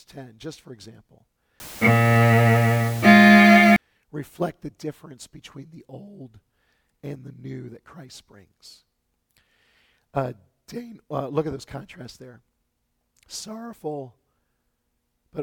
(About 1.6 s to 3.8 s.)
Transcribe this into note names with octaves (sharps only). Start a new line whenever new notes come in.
A#2
G#3 F4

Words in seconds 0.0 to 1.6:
10, just for example,